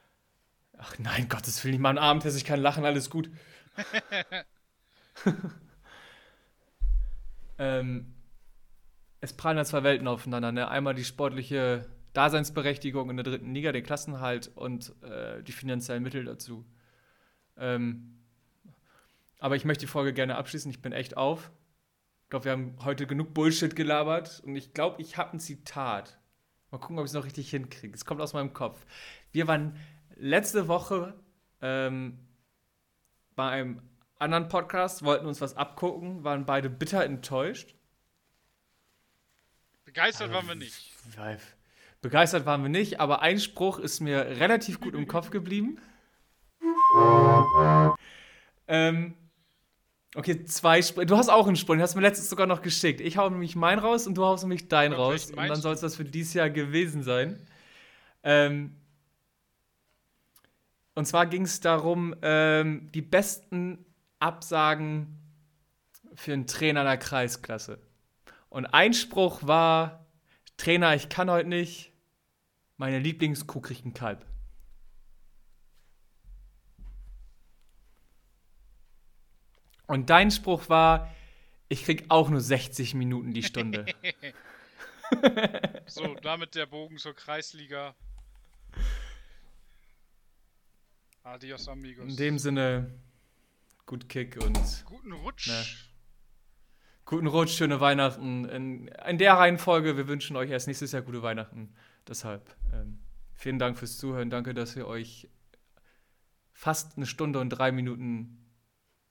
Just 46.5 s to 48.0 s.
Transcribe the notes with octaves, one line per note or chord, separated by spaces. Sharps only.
E4
C6
A#2 C#3
D#2